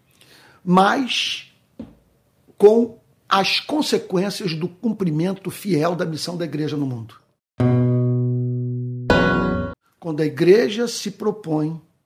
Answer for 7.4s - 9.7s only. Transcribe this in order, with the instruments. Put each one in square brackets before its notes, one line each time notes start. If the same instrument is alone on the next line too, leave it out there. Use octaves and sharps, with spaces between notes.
[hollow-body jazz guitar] B2
[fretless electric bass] G#1 E2 F#3 [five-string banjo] C#4 B4